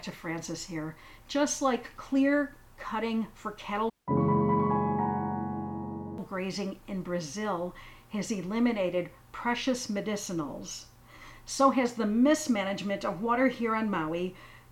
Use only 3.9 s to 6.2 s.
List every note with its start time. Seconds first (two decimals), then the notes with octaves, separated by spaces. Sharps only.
4.07 F#1 E2 C#3 G#3 B5
4.17 C#6
4.28 B5
4.38 C#6
4.49 B5
4.59 C#6
4.70 G#5 B5
4.98 F#5 A#5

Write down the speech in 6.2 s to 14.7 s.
grazing in Brazil has eliminated precious medicinals, so has the mismanagement of water here on Maui